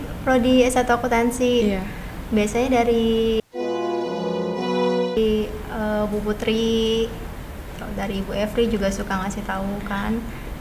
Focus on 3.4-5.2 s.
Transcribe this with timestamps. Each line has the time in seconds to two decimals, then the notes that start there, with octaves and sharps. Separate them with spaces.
3.55 B2 G#3 B3 F4 B4
4.05 F#2 F3 G#3
4.55 C#3 F#3 B3 B4